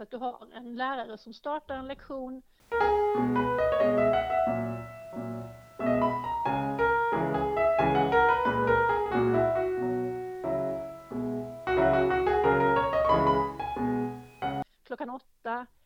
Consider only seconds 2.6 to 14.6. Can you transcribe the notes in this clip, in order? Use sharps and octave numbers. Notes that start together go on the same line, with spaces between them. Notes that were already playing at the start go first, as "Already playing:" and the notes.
A#4
G#4
B2 G#3
B4
D#5
C#5
B2 G#3 D#5
E5
F#5
E5
A#2 F#3
A#2 F#3
B2 G#3 E5
D#5
E5
B5
A#5
C#3 G#3 G#5
A#4
C#3 E3 G#3 G#4
G#4
E5
C#3 E3 G#3 G#5
F#5
A#4
B4
A#2 G#3 B4
A#4
G#4
G#4
A#2 G#3 F#4
E4
F#4
B2 F#3
C#3 F#3 E4
B2 G#3
F#4
C#3 F#3 E4
F#4
F#4
G#4
C#3 F#3 A#4
A#4
C#5
D#5
C#6
C#3 E3 G#3 B5
B5
G#5
B2 G#3
C#3 G#3 F#5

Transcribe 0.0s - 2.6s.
Så att du har en lärare som startar en lektion